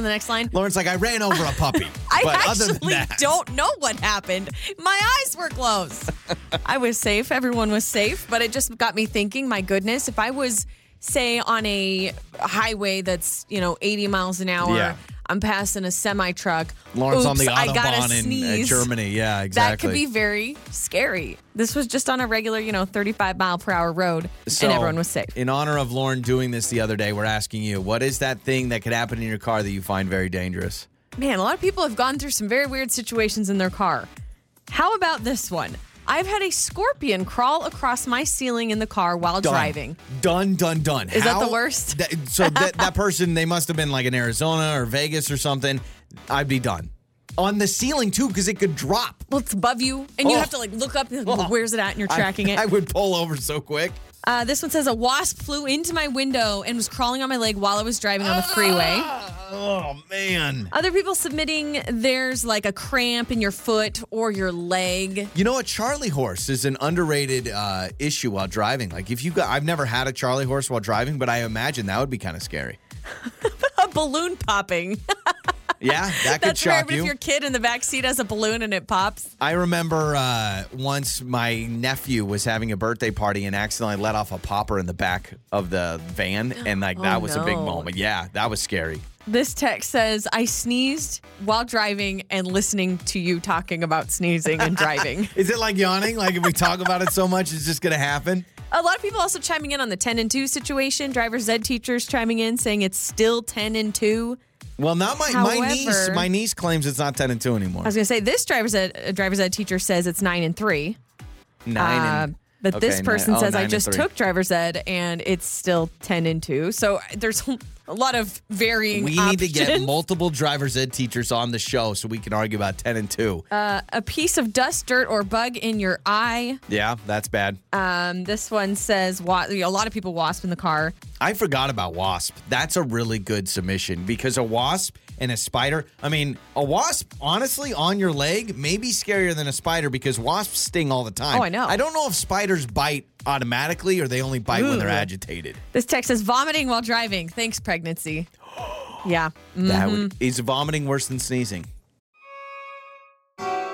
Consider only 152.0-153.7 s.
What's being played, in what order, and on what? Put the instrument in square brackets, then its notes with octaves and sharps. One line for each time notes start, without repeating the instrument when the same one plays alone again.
[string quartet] C#5 D#6
[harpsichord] F#3 B3 C#4 [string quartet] E4 F#4 G4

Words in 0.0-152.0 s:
in the next line. Lauren's like, I ran over a puppy. I but other than actually that, don't know what happened. My eyes were closed. I was safe. Everyone was safe, but it just got me thinking, my goodness, if I was, say, on a highway that's, you know, 80 miles an hour, Yeah. I'm passing a semi truck. Lauren's on the autobahn in uh. Germany. Yeah, exactly. That could be very scary. This was just on a regular, you know, 35 mile per hour road, So, and everyone was safe. In honor of Lauren doing this the other day, we're asking you, what is that thing that could happen in your car that you find very dangerous? Man, a lot of people have gone through some very weird situations in their car. How about this one? I've had a scorpion crawl across my ceiling in the car while Done. driving. Done, done, done. Is that the worst? that- so that, that person, they must have been like in Arizona or Vegas or something. I'd be done. On the ceiling too, because it could drop. Well, it's above you, and you Oh. have to like look up. and, like, Where's it at? And you're tracking I, it. I would pull over so quick. Uh, this one says a wasp flew into my window and was crawling on my leg while I was driving on the freeway. Oh man. Other people submitting there's like a cramp in your foot or your leg. You know, a Charlie horse is an underrated uh, issue while driving. Like if you got, I've never had a Charlie horse while driving, but I imagine that would be kind of scary. A balloon popping. Yeah, that could That's shock but you. if your kid in the back seat has a balloon and it pops, I remember uh, once my nephew was having a birthday party and accidentally let off a popper in the back of the van, and like that Oh, was a big no. moment. Yeah, that was scary. This text says, I sneezed while driving and listening to you talking about sneezing and driving. Is it like yawning? Like if we talk about it so much, it's just gonna happen? A lot of people also chiming in on the 10 and 2 situation. Driver's ed teachers chiming in saying it's still 10 and 2. Well, not my my niece. My niece claims it's not ten and two anymore. I was gonna say this driver's ed uh, driver's ed teacher says it's nine and three. Nine and Uh, but okay, this person oh, says I just took driver's ed and it's still ten and two. So there's a lot of varying. We need to get multiple driver's ed teachers on the show so we can argue about ten and two. Uh, a piece of dust, dirt, or bug in your eye. yeah, that's bad. Um, this one says wa- a lot of people wasp in the car. I forgot about wasp. That's a really good submission because a wasp and a spider. I mean, a wasp, honestly, on your leg may be scarier than a spider because wasps sting all the time. Oh, I know. I don't know if spiders bite automatically or they only bite when they're agitated. This text says vomiting while driving. Thanks, pregnancy. Yeah. That Mhm. would, is vomiting worse than sneezing?